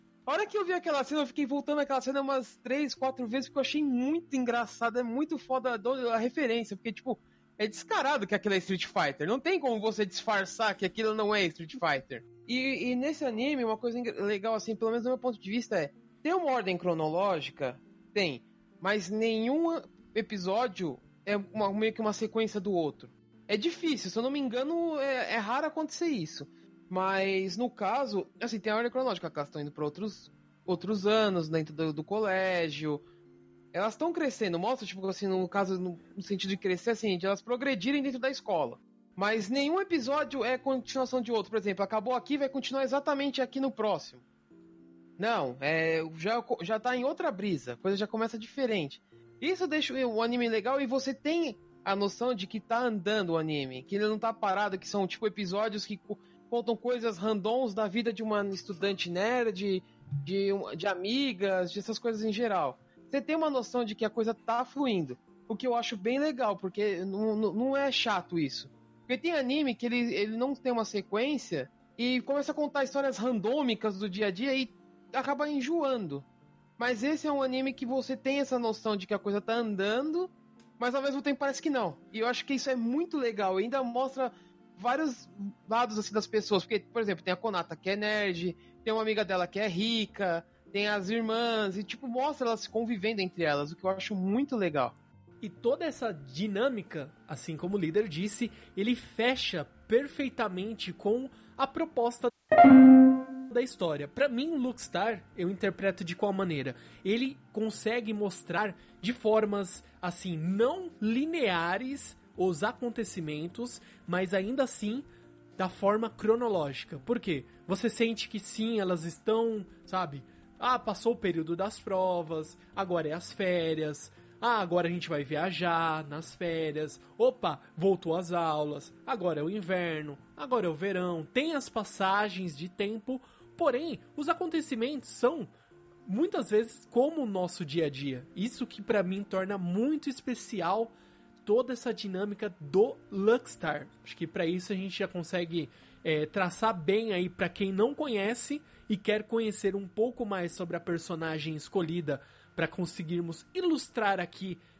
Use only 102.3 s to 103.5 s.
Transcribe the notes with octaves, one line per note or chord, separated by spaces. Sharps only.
D#5
F5
C#4
C4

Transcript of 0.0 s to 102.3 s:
a hora que eu vi aquela cena, eu fiquei voltando aquela cena umas três, quatro vezes, porque eu achei muito engraçado. É muito foda a referência, porque, tipo, é descarado que aquilo é Street Fighter. Não tem como você disfarçar que aquilo não é Street Fighter. E, e nesse anime, uma coisa legal, assim, pelo menos do meu ponto de vista, é: tem uma ordem cronológica? Tem. Mas nenhum episódio é uma, meio que uma sequência do outro. É difícil, se eu não me engano, é, é raro acontecer isso. Mas no caso, assim, tem a ordem cronológica, elas estão indo para outros, outros anos dentro do, do colégio. Elas estão crescendo, mostra, tipo assim, no caso, no, sentido de crescer, assim, de elas progredirem dentro da escola. Mas nenhum episódio é continuação de outro. Por exemplo, acabou aqui, vai continuar exatamente aqui no próximo. Não, é, já, já tá em outra brisa, a coisa já começa diferente. Isso deixa o anime legal e você tem a noção de que tá andando o anime, que ele não tá parado, que são tipo episódios que contam coisas randoms da vida de uma estudante nerd, de, de, de amigas, dessas coisas em geral. Você tem uma noção de que a coisa tá fluindo. O que eu acho bem legal, porque não, não é chato isso. Porque tem anime que ele, ele não tem uma sequência e começa a contar histórias randômicas do dia a dia e acaba enjoando. Mas esse é um anime que você tem essa noção de que a coisa tá andando, mas ao mesmo tempo parece que não. E eu acho que isso é muito legal. E ainda mostra vários lados assim das pessoas. Porque, por exemplo, tem a Konata que é nerd, tem uma amiga dela que é rica, tem as irmãs, e tipo, mostra elas convivendo entre elas, o que eu acho muito legal. E toda essa dinâmica, assim como o líder disse, ele fecha perfeitamente com a proposta